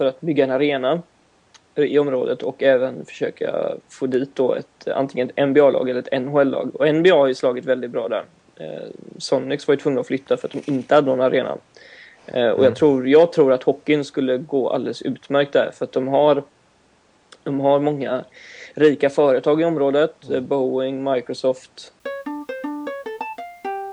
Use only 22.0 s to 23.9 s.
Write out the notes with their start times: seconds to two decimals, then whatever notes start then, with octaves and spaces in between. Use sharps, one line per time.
22.05 C#5
22.26 D4
22.49 C5
22.64 D4
22.87 C#5
23.06 A4
23.21 A5
23.38 F5
23.65 G4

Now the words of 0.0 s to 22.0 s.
att bygga en arena i området och även försöka få dit då ett, antingen ett NBA-lag eller ett NHL-lag. Och NBA har ju slagit väldigt bra där. Eh, Sonics var ju tvungna att flytta för att de inte hade någon arena. Eh, och mm. jag, tror, jag tror att hockeyn skulle gå alldeles utmärkt där för att de har, de har många rika företag i området. Mm. Boeing, Microsoft